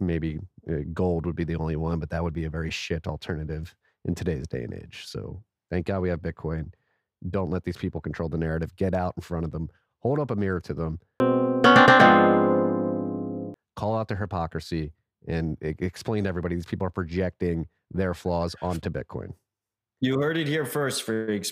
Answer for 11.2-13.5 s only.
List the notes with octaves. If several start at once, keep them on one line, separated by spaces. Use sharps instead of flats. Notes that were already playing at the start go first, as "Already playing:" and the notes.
Already playing: B2 G#3 C4
B3 C#4
C4 D4
C4 D4
G#2 F3 G#3 B3 C4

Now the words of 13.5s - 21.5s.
call out their hypocrisy, and explain to everybody these people are projecting their flaws onto Bitcoin. You heard it here first, freaks.